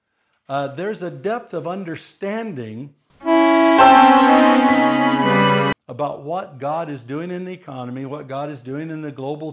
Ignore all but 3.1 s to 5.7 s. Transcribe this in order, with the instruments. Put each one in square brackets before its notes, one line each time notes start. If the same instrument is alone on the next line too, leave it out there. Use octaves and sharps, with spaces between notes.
[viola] C#4 [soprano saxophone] E4
[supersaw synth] B3 C4 [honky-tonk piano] C5 A5 E6 [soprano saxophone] G5
[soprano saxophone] D#4
[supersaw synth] C#3 B5 [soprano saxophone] D#4 [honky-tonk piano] B6
[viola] G3 [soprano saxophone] B4